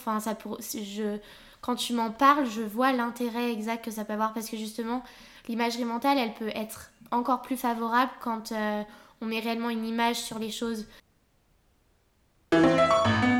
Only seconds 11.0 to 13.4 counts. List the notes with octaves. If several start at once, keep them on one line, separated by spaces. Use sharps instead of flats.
E3
C4
E5
C#6
A1
B3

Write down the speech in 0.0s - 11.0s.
Enfin ça pour je quand tu m'en parles, je vois l'intérêt exact que ça peut avoir parce que justement, l'imagerie mentale, elle peut être encore plus favorable quand euh, on met réellement une image sur les choses.